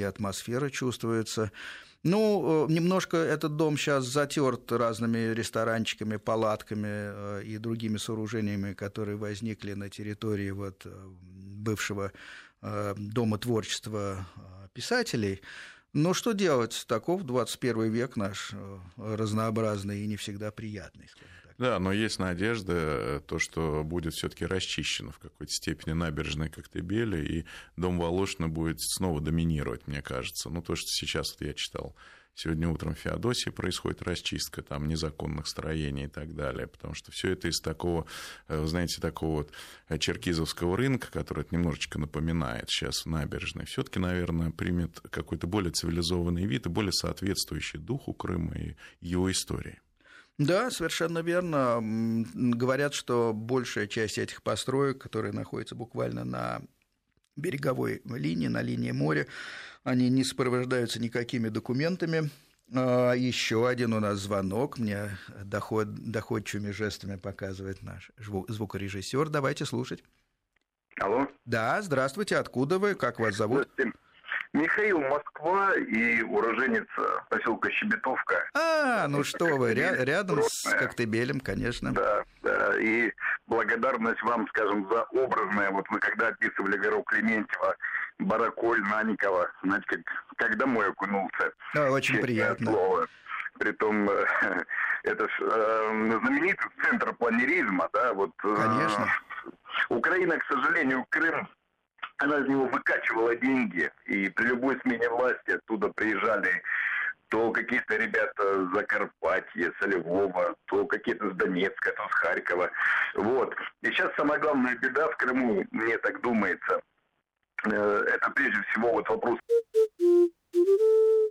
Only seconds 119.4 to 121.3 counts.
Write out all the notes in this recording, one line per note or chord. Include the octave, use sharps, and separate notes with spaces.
A#4
A4
F4
F4
G4
A4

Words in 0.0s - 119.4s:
атмосфера чувствуется. Ну, э, немножко этот дом сейчас затерт разными ресторанчиками, палатками э, и другими сооружениями, которые возникли на территории вот э, бывшего Дома творчества писателей. Но что делать? Таков 21 век наш, разнообразный и не всегда приятный. Да, но есть надежда, то, что будет все таки расчищено в какой-то степени набережная Коктебеля, и дом Волошина будет снова доминировать, мне кажется. Ну, то, что сейчас вот я читал Сегодня утром в Феодосии происходит расчистка там незаконных строений и так далее, потому что все это из такого, э, знаете, такого вот черкизовского рынка, который это немножечко напоминает сейчас набережной, все-таки, наверное, примет какой-то более цивилизованный вид и более соответствующий духу Крыма и его истории. Да, совершенно верно. Говорят, что большая часть этих построек, которые находятся буквально на береговой линии, на линии моря, они не сопровождаются никакими документами. А, Еще один у нас звонок, мне доход, доходчивыми жестами показывает наш звукорежиссер. Давайте слушать. Алло. Да, здравствуйте, откуда вы, как вас зовут? Михаил Москва и уроженец поселка Щебетовка. А, ну что вы, ря- рядом с Коктебелем, конечно. Да, да, и благодарность вам, скажем, за образное. Вот вы когда описывали Веру Клементьева, Бараколь, Наникова, знаете, как, как домой окунулся. Да, очень приятно. Слово. Притом, это ж э, знаменитый центр планеризма, да, вот. Э, конечно. Э, Украина, к сожалению, Крым она из него выкачивала деньги, и при любой смене власти оттуда приезжали то какие-то ребята с Закарпатья, со Львова, то какие-то с Донецка, то с Харькова. Вот. И сейчас самая главная беда в Крыму, мне так думается, э, это прежде всего вот вопрос